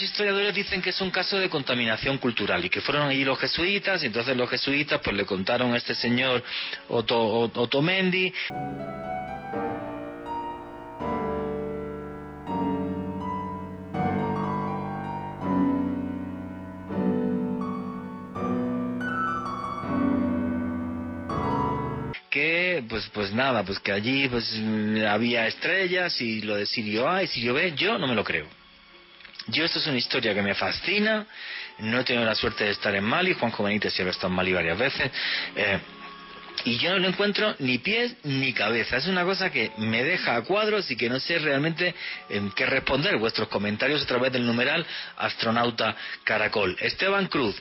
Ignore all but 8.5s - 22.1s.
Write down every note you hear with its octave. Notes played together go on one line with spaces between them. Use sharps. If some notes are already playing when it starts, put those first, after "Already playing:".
Already playing: C#2 C#3 E3 G3 F#5
E5
F#5
G5
A#1 A#2 A#3 D4
A#5
D2 D3 G3 A#3 B5
F#2 D3 G3 A#3 A#5
B5
G1 G2 D3 A#3 D4 F#5
A#5
C#6
B5
G5
A#5
F#2 C#3 F#3 B3 D4 B5
G2 D3 F#3 B3 D4
C#6
A#1 A#2 F#3 B3 D6
F#6
E6
D6
C#6
C#6
F#1 E2 C#3 G3
E1 D2 C#3 E3 C#6
B5
A#5
B5